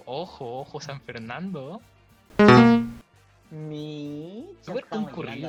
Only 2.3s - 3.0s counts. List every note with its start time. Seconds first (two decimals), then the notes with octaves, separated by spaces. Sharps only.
2.39 G#3
2.48 B2
2.57 A#3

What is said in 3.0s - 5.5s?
Mi. Súper concurrido.